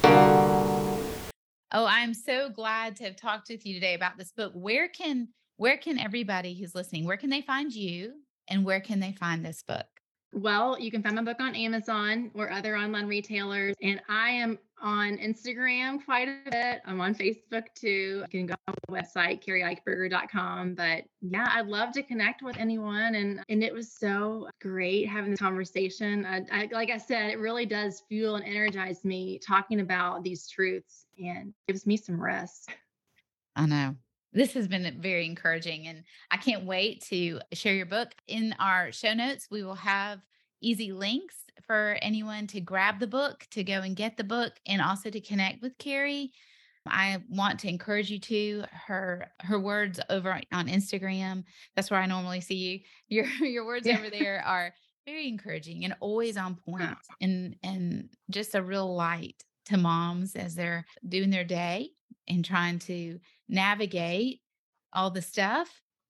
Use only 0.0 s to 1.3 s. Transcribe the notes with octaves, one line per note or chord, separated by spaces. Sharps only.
C2 D3 A#3 F#4